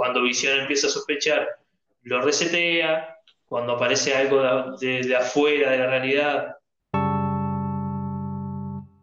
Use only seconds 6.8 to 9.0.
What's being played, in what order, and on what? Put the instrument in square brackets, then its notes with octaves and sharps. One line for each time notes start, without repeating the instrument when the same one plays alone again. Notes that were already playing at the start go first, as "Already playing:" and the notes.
[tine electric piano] F#2 C#3 G3 A5 C#6 E6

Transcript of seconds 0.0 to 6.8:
Cuando Visión empieza a sospechar, lo resetea, cuando aparece algo de, afuera de la realidad,